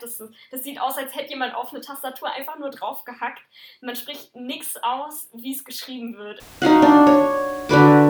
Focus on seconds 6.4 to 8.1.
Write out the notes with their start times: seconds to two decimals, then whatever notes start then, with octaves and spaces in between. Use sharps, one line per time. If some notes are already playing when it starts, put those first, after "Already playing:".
6.62 D#4 F#4 F5 F#5
6.82 D4
7.07 C#5
7.69 D3 F#4 B4 D6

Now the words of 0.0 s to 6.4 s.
Das, das sieht aus, als hätte jemand auf eine Tastatur einfach nur drauf gehackt. Man spricht nichts aus, wie es geschrieben wird.